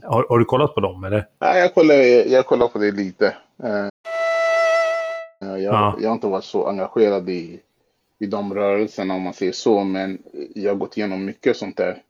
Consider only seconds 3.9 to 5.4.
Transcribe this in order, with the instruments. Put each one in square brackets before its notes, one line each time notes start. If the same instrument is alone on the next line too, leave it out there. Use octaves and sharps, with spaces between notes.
[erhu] E5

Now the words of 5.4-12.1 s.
jag, Ja. jag har inte varit så engagerad i, i de rörelserna om man säger så. Men jag har gått igenom mycket sånt där.